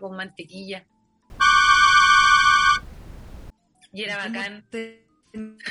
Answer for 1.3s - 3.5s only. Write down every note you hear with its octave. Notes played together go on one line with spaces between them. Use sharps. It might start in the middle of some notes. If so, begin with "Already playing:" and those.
C#6 D6 F#6 G6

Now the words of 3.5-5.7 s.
Y era ¿Cómo bacán. tenía